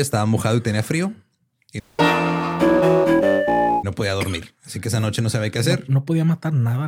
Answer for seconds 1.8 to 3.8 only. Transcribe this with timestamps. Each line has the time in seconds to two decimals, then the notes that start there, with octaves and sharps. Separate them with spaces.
1.99 E2 D4 A#4
2.60 B1 E4 C#5
2.82 E3 F#4
3.06 E1 E4
3.22 G2 D5
3.47 A#1 G#5